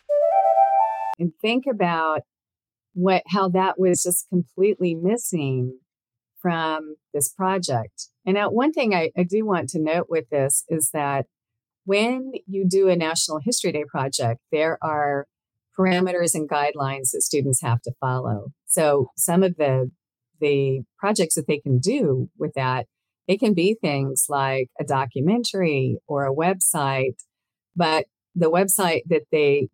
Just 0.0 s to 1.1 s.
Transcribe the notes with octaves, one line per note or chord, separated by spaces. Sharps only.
D5
E5
G5
E5
G5
A5